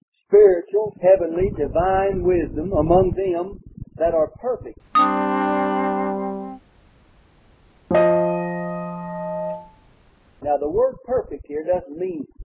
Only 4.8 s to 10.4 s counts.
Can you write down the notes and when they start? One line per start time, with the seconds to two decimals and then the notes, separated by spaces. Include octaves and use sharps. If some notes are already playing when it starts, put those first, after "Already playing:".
4.95 G3 C4 D4 D#6
7.91 F3 D#5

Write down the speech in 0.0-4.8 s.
spiritual, heavenly, divine wisdom among them that are perfect.